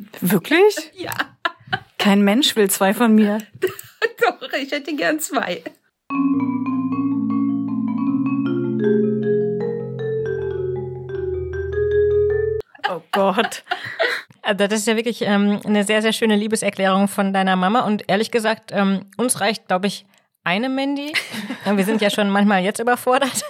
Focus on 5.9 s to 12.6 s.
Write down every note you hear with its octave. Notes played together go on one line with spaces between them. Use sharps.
C#4
F3 C4
A#2
B3
A#2
C4
F3
A#2 C#4
A3
A#2 C#4
F3
A3 C4
F3 B3
C#4
C3 C4
A3 C#4
C3 F4
A3
G#4
A3 G4
C3
F3 G#4
F3
G#3 A#4
C3
C3 A4
F2
G4
F2 G4
F#4
C3
G#3
G#3
G4
E2 F#4
B2
E2 G4
B2 G#4
E2 G#4
B2 G#4
B2 A4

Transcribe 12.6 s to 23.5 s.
Oh Gott. Also das ist ja wirklich ähm, eine sehr, sehr schöne Liebeserklärung von deiner Mama. Und ehrlich gesagt, ähm, uns reicht, glaube ich, eine Mandy. Wir sind ja schon manchmal jetzt überfordert.